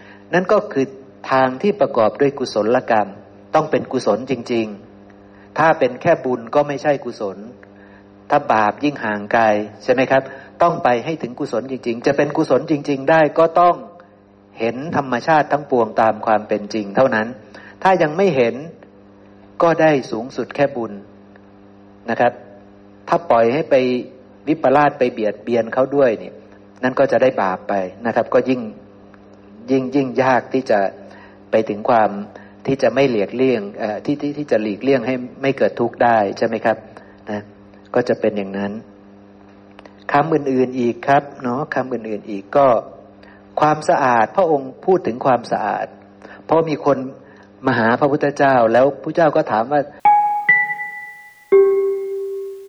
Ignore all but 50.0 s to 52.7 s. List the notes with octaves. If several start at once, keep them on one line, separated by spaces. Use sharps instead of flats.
G#5
B6
G4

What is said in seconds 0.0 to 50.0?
นั่นก็คือทางที่ประกอบด้วยกุศลกรรมต้องเป็นกุศลจริงๆ ถ้าเป็นแค่บุญก็ไม่ใช่กุศลถ้าบาปยิ่งห่างไกลใช่ไหมครับต้องไปให้ถึงกุศลจริง ๆ จะเป็นกุศลจริง ๆ ได้ก็ต้องเห็นธรรมชาติทั้งปวงตามความเป็นจริง เท่านั้นถ้ายังไม่เห็นก็ได้สูงสุดแค่บุญนะครับถ้าปล่อยให้ไปวิปลาสไปเบียดเบียนเขาด้วยเนี่ยนั่นก็จะได้บาปไปนะครับ ก็ยิ่งยิ่งยิ่งยากที่จะไปถึงความที่จะไม่เหลียกเลี่ยงที่ที่ที่จะหลีกเลี่ยงให้ไม่เกิดทุกข์ได้ใช่ไหมครับนะก็จะเป็นอย่างนั้นคำอื่นๆอีกครับเนาะคำอื่นๆอีกก็ความสะอาดพระองค์พูดถึงความสะอาดเพราะมีคนมาหาพระพุทธเจ้า แล้วพระเจ้าก็ถามว่า